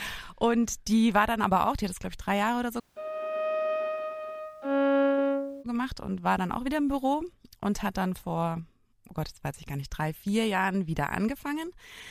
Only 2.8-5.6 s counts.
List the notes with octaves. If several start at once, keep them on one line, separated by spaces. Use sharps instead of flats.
D#5
C#4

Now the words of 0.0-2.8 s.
Und die war dann aber auch, die hat das glaube ich drei Jahre oder so